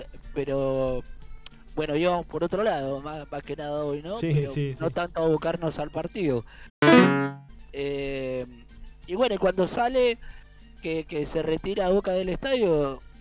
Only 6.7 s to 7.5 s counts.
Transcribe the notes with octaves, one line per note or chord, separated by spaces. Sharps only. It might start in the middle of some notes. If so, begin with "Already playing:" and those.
D3
E4
B3
F#3
C#3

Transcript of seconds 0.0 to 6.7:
Pero bueno, íbamos por otro lado, más, más que nada hoy, ¿no? Sí, Pero sí, no sí. tanto abocarnos al partido.